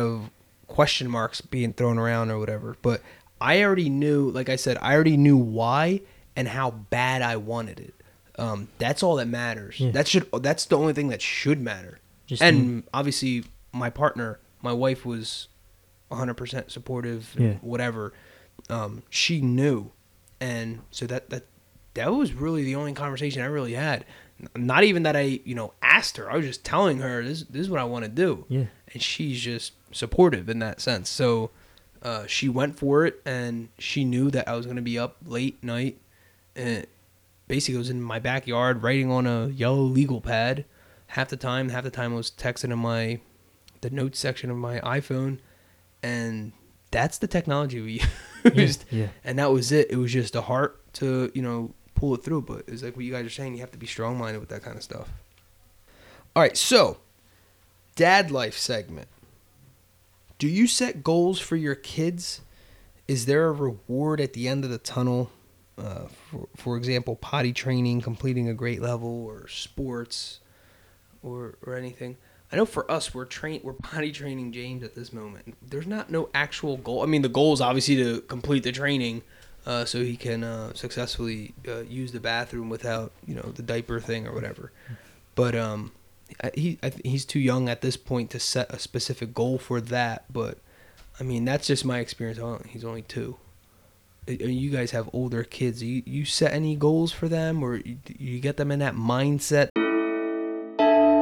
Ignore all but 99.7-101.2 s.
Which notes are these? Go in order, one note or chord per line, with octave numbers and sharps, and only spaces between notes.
A3 C#4 E4 A4
D4 A4 E5 A5